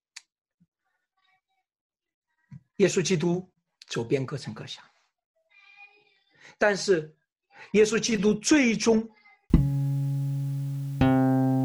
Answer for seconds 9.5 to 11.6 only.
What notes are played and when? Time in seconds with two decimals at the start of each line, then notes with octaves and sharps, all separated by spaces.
9.54 C#3
11.01 C3